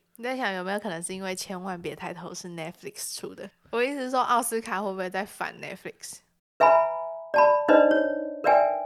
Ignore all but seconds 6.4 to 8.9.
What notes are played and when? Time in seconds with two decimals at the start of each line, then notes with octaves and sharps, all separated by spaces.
6.60 B4 E5 G#5 A#5 B5
7.34 D5 A5 B5
7.68 D4 D#4 B4 C5 D5 D#5
7.91 C#5
8.44 A#4 B4 D5 E5 G5 G#5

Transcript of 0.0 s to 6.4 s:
你在想有没有可能是因为千万别抬头是 Netflix 出的？我意思是说奥斯卡会不会在反 Netflix？